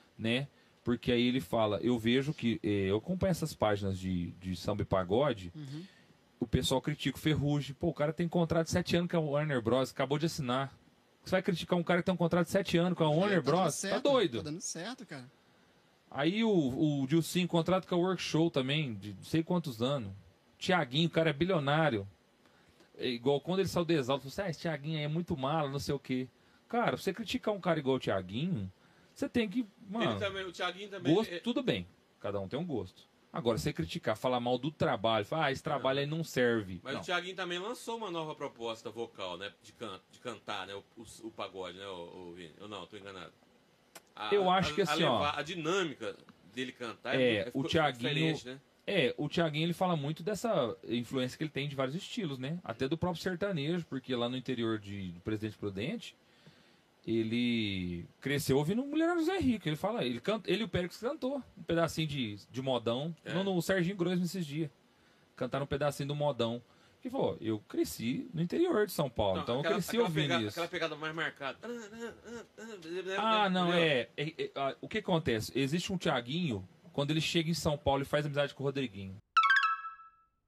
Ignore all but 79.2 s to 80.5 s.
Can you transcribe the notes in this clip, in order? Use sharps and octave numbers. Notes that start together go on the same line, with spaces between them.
E6
C#6
G6
G#6
E6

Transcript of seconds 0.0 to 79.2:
né? Porque aí ele fala, eu vejo que eh, eu acompanho essas páginas de, de samba e pagode, Uhum. o pessoal critica o Ferrugem. Pô, o cara tem contrato de 7 anos com a Warner Bros. Acabou de assinar. Você vai criticar um cara que tem um contrato de 7 anos com a Warner Tá Bros? certo, tá doido. Tá dando certo, cara. Aí o, o Dilcinho, contrato com a Workshow também, de não sei quantos anos. Tiaguinho, o cara é bilionário. É igual quando ele saiu do Exalto, falou assim, ah, esse Tiaguinho aí é muito mala, não sei o quê. Cara, você criticar um cara igual o Tiaguinho, você tem que, mano, Ele também, o Thiaguinho também. gosto, é- tudo bem. Cada um tem um gosto. Agora, você criticar, falar mal do trabalho, falar, ah, esse trabalho aí não serve. Mas Não. o Thiaguinho também lançou uma nova proposta vocal, né? De, can, de cantar, né? O, o, o pagode, né, o, Vini? Eu não, tô enganado. A- Eu a- acho que a assim, ó. levar- A dinâmica dele cantar É, muito- o ficou Thiaguinho- né? É, o Tiaguinho ele fala muito dessa influência que ele tem de vários estilos, né? Até do próprio sertanejo, porque lá no interior de, do Presidente Prudente, ele cresceu ouvindo Mulher José Rico. Ele fala, ele, canta, ele e o Pérez cantou um pedacinho de, de modão É. no, no Serginho Grosso esses dias. Cantaram um pedacinho do modão. Que falou, eu cresci no interior de São Paulo, Não, então eu aquela- cresci aquela ouvindo pegada, isso. Aquela pegada mais marcada. Ah, não, Entendeu? é. é, é, ah, o que acontece? Existe um Tiaguinho, quando ele chega em São Paulo e faz amizade com o Rodriguinho.